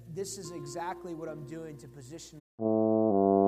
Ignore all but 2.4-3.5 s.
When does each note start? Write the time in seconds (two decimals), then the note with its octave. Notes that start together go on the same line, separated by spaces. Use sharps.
2.60 A2
3.11 G2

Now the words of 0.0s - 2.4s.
this is exactly what I'm doing to position